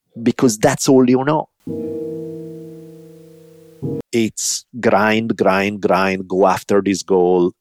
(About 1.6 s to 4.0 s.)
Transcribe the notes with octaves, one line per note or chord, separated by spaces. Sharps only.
E3 A#3 D#4
C#3 E3 A#3